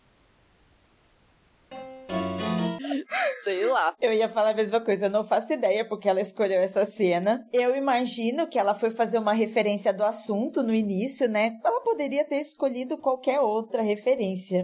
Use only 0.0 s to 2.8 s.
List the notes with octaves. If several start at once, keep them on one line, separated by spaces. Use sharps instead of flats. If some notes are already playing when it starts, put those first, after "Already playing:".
C4
F#2 E4 F4 C#5
F3 A3 F#4 G#4 B4
E4 A#4